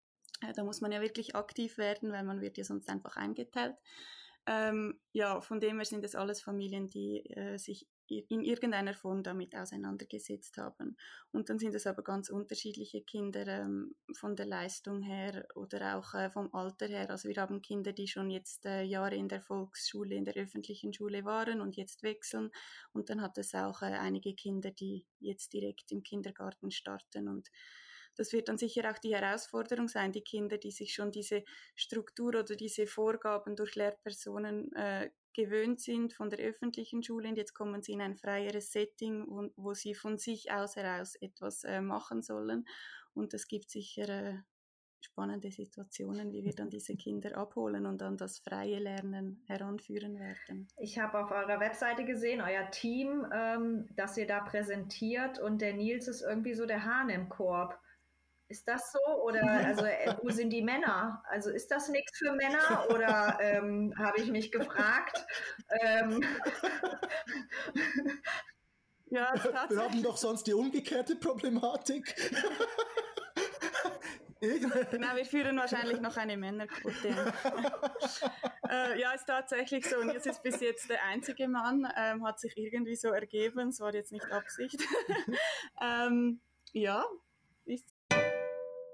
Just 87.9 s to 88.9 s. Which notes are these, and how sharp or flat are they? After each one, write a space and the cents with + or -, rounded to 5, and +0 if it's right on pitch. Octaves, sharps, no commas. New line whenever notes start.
B4 +25 D5 +10 G5 +0